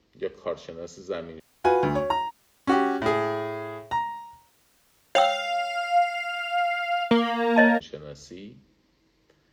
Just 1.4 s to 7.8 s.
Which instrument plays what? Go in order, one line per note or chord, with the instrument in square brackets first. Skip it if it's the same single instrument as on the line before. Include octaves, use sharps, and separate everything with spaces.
[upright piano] F4 F#4 B4 G#5
D2
C#5
A#5
[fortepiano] C#4 F#4 G4
A2 G#4
A#5
[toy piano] C#5 G5 E6 [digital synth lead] F5
[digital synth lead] A#3
[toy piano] C#5 D#5 A5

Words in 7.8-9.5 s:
شناسی